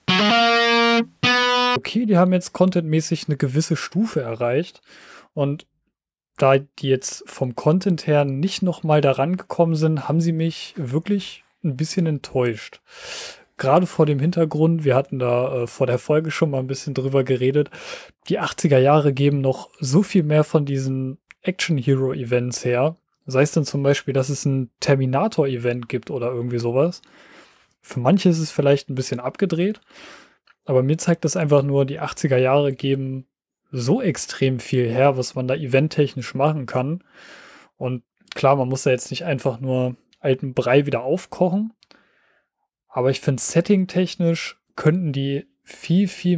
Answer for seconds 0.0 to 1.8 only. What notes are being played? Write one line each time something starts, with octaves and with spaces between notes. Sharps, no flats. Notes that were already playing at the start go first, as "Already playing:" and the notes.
F#3
G#3
A#3
B3